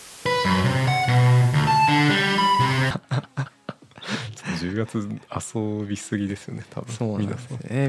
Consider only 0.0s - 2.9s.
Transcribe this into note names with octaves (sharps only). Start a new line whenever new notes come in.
B4
F#2
C3
F#5
B2
D2
A5
D3
G3
B5
C3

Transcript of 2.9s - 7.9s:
10月 遊びすぎですよね多分そうなんで皆さんすね。